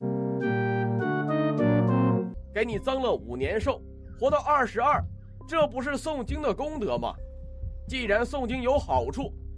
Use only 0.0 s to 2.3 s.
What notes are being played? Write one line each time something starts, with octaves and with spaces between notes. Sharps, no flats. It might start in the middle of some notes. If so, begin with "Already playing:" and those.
Already playing: C3 G3 A#3
A#2 G3 A#3 G4 G5
D3 A3 F#4 F#5
D#4 D#5
A#2 F#3 A#3 D4 D5
C4 C5